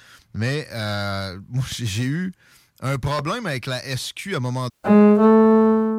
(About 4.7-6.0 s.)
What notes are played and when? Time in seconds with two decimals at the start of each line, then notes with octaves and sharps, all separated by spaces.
4.85 G#3
5.20 A3